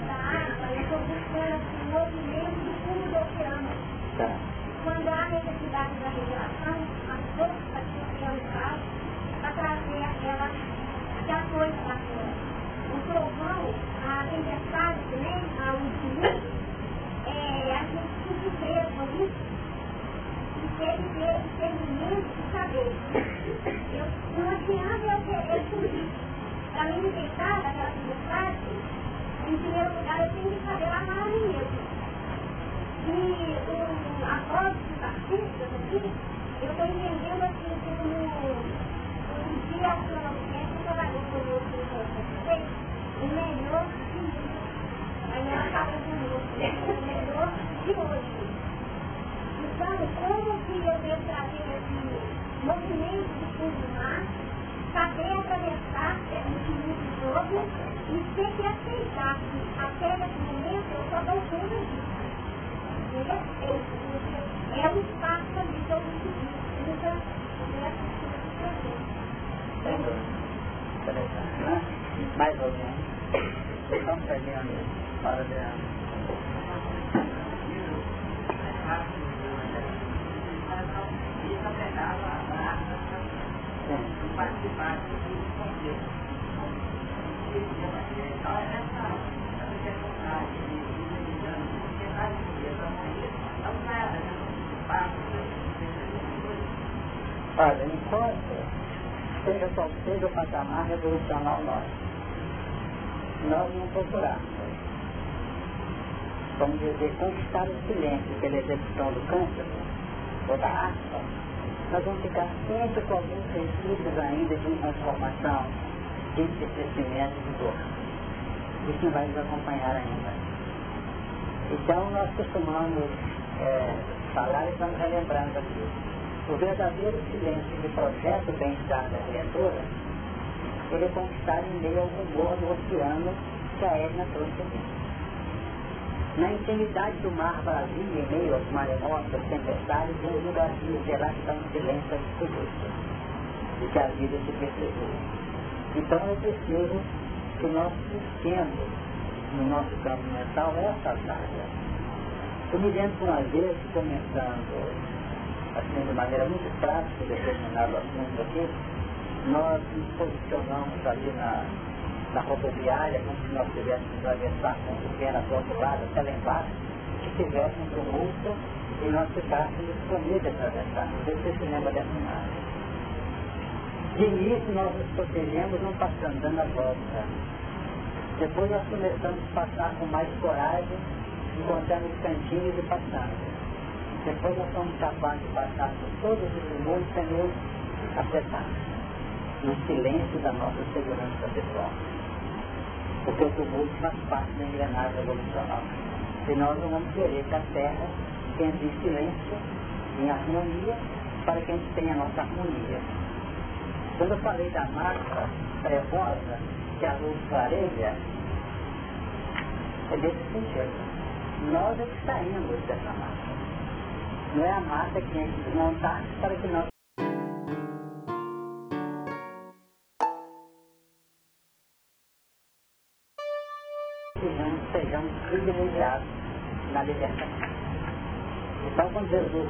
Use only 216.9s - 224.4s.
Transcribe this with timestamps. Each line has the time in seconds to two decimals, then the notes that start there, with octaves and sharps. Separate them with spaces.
217.18 D3 E3 G3 B4
217.67 D3 D#3
218.28 A#3 F4 F5
218.91 D3 F#3 D4
219.27 A#4 C#5
220.20 E3 A5
223.38 D5